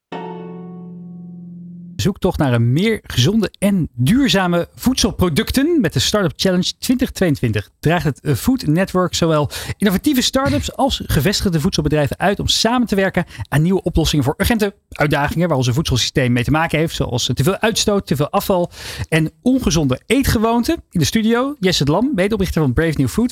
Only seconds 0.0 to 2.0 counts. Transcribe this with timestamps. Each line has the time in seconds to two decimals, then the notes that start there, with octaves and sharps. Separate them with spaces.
0.12 C2 F2 F#4 A4 A#5